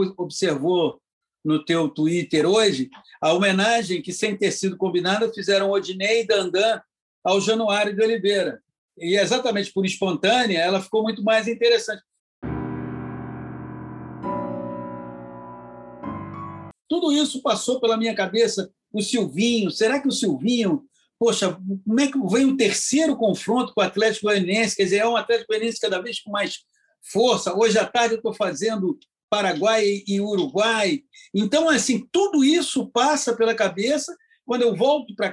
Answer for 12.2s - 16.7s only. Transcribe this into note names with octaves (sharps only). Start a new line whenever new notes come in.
E1 D#2 D#3 G3 B3
B1 A#2 F#3 B3 D4 B5
A1 G2 D3 C6
C#6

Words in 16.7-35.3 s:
Tudo isso passou pela minha cabeça. O Silvinho, será que o Silvinho poxa, como é que vem o terceiro confronto com o Atlético Goianiense? Quer dizer, é um Atlético Goianiense cada vez com mais força. Hoje à tarde eu estou fazendo Paraguai e Uruguai. Então, assim, tudo isso passa pela cabeça. Quando eu volto para